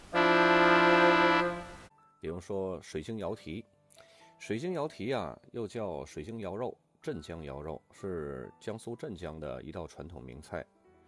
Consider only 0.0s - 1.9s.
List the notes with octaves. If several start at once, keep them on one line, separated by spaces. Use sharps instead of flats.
F3 D4 E4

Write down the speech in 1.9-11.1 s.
比如说水晶瑶蹄，水晶瑶蹄啊，又叫水晶瑶肉、镇江瑶肉，是江苏镇江的一道传统名菜。